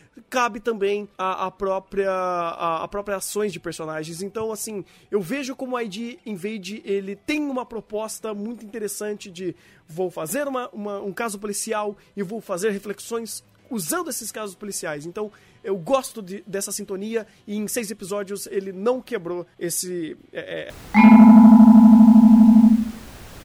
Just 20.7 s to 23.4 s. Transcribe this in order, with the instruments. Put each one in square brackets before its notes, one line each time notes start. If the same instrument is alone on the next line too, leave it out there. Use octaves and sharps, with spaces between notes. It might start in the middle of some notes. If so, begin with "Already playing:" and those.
[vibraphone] G#3 A3 B3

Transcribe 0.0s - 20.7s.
cabe também a, a própria a, a, própria ações de personagens. Então, assim, eu vejo como o ID Invade ele tem uma proposta muito interessante de vou fazer uma, uma, um caso policial e vou fazer reflexões usando esses casos policiais. Então, eu gosto de, dessa sintonia e em seis episódios ele não quebrou esse, é, é